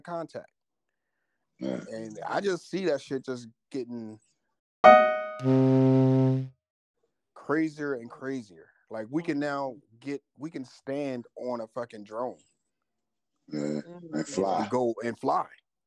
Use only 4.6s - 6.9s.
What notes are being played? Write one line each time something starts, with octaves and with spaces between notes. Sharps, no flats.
D#5 F#5 D#6
C3